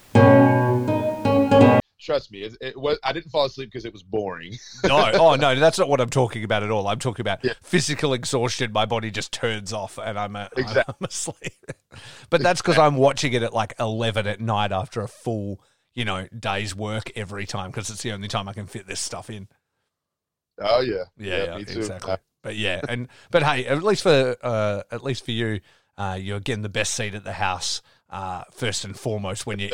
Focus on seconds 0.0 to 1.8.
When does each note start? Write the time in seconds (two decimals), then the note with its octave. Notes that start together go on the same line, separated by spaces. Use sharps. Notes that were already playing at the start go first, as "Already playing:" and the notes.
0.15 B2 C#4
0.88 D#4
1.25 C#4
1.51 C#4
1.61 B2 B3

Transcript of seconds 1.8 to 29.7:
trust me, it, it was I didn't fall asleep because it was boring. No, oh no, that's not what I'm talking about at all. I'm talking about Yeah. physical exhaustion. My body just turns off, and I'm, uh, Exactly. I'm asleep. but that's because I'm watching it at like 11 at night after a full, you know, day's work every time because it's the only time I can fit this stuff in. oh yeah, Yeah, yeah, me too. exactly. But yeah, and but hey, at least for uh, at least for you, uh, you're getting the best seat at the house uh, first and foremost when you're